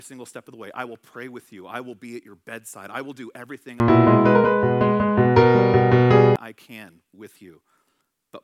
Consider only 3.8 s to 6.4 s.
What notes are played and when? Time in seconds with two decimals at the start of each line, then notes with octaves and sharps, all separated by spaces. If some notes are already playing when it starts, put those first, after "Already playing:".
Already playing: A#2
3.88 B2 E4
4.07 G#3
4.25 G#3 B4
4.35 A#4
4.44 G#3 B4
4.63 B2
4.81 G#3
5.00 G#3
5.17 B2
5.36 B2 A#4
5.55 G3
5.74 B2
5.91 B2
6.10 G3 G#4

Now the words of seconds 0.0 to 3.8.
single step of the way. I will pray with you. I will be at your bedside. I will do everything